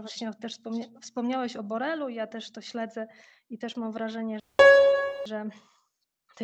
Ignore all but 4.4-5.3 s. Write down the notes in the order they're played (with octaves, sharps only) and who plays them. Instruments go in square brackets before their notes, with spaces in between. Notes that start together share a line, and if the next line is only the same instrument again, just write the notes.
[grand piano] C#5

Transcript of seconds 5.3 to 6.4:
że te